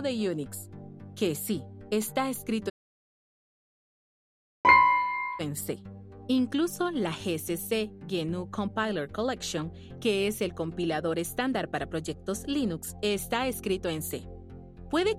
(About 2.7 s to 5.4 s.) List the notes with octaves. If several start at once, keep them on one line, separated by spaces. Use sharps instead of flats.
B5 C6 C7